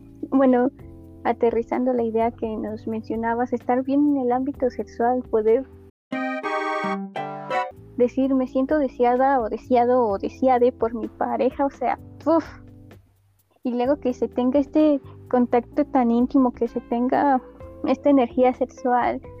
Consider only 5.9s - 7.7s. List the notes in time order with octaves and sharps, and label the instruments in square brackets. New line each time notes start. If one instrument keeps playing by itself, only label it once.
[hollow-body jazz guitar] C4 [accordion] D#5 G5
[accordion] D#4 G4 C#6 [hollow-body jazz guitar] G#4
[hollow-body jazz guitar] G3
[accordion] D3 G3 [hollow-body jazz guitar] E5 G5
[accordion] F#4 B5 E6 [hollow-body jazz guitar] C5 D5 F#5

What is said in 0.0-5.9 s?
bueno, aterrizando la idea que nos mencionabas, estar bien en el ámbito sexual, poder